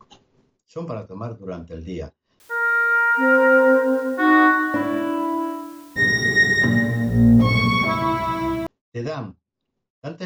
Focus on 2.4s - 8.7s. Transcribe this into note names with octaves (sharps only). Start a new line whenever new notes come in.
A#4
C4
D#4 F#4
D4 E4
A#6
A#2
A#1
C#6
E4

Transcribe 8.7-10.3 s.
Te dan tanta